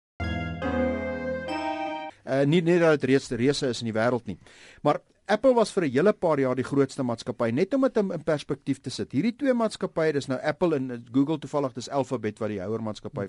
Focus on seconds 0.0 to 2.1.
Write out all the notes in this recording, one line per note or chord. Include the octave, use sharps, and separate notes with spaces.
E2 G#2 F5 G#6
E2 G#3 B3 C#4 G#4 C5
D#4 E4 G5 E7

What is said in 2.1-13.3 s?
Uh nie net dat dit reeds die reuse is in die wêreld nie. Maar Apple was vir 'n hele paar jaar die grootste maatskappy net om dit in perspektief te sit. Hierdie twee maatskappye, dis nou Apple en Google toevallig dis Alphabet wat die houer maatskappy